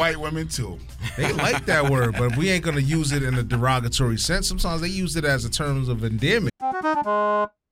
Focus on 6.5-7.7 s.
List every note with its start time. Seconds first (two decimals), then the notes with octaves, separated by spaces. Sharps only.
6.62 C4
6.72 F#4
6.83 D#4
6.94 D4
7.05 G#3